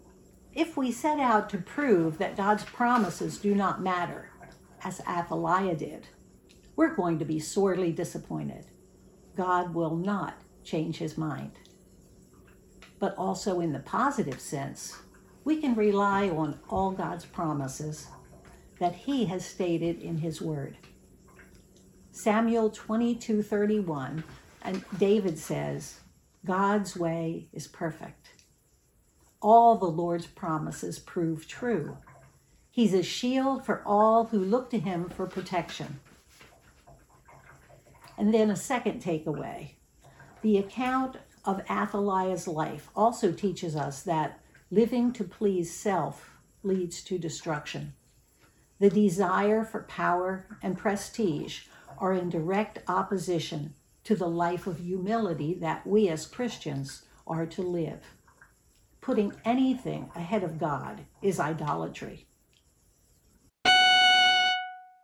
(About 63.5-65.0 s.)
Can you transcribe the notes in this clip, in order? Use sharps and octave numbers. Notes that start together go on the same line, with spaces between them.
F#5